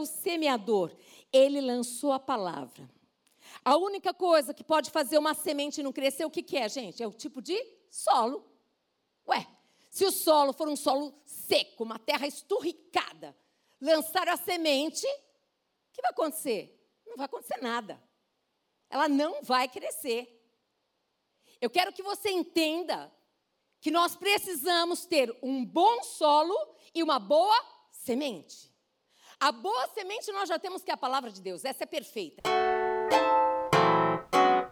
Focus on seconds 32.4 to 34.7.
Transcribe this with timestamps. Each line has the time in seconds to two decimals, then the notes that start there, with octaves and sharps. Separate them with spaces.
32.45 A3 F#4
33.11 D#4 C5 E5 G#5 A5
33.73 A#2 E3 F#3 A3 C4 E4
34.33 F#3 G#3 B3 C#4 F#4